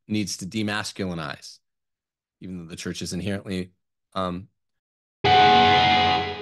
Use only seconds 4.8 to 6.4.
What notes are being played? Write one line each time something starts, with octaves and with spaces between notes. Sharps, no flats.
G#4 F#5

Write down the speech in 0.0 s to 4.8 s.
needs to demasculinize, even though the church is inherently um,